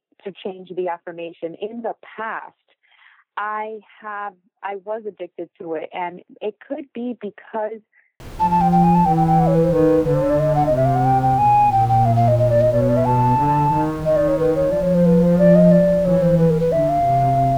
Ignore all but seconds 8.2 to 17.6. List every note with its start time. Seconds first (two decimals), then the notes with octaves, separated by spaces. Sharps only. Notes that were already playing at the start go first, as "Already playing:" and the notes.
8.39 F3 A5
8.51 A5
8.61 G5
8.72 G5
8.84 G#5
8.95 A5
9.05 E3 G5
9.17 G5
9.27 G5
9.40 F#5
9.47 C#5
9.55 B4
9.64 C5
9.72 D#3 B4
10.05 D3 B4
10.14 C5
10.22 C#5
10.30 D5
10.39 D#5
10.55 F#5
10.66 D#5
10.72 C3 E5
10.85 F5
10.95 F#5
11.05 G5
11.22 G5
11.38 B2 G#5
11.72 A#2 G5
11.89 G5
12.05 F5
12.16 F5
12.28 D#5
12.39 D#5
12.50 D5
12.61 D#5
12.72 B2 D5
12.81 C#5
12.89 D5
12.97 E5
13.05 A5
13.39 D3
13.71 D#3
14.05 D#3 D#5
14.16 D5
14.28 C#5
14.39 B4
14.55 C#5
14.72 F3 D5
14.83 C#5
14.95 C5
15.06 B4
15.22 C5
15.39 D5
15.55 D#5
15.71 D5
16.05 E3 C#5
16.22 C5
16.38 B4
16.50 A#4
16.60 B4
16.72 D3 E5
16.89 F5
17.04 C3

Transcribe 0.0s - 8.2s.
to change the affirmation in the past, I have, I was addicted to it. And it could be because